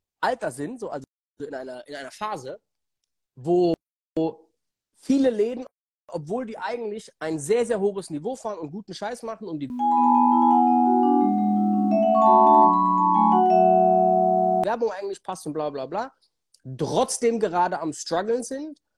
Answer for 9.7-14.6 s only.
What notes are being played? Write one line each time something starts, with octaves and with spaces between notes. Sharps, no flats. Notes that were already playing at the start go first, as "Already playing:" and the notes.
Already playing: B3
E4 G#5
B5
B3
A5
B3 G#5
E4
G#5
B3 F#5
B3
F#4
D4
G#3
G#3
E4
C#4
A3 E5
F#5
A3
C#6
A5
F#4 B5
D4 A5
B5
F#3 C#6
B5
F#3
B5
E4 A5
A3 G#5
F#4 F#5
F#5
F#3 E5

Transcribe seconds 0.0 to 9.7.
Alter sind, so also in einer, in einer Phase, wo viele Läden, obwohl die eigentlich ein sehr, sehr hohes Niveau fahren und guten Scheiß machen und die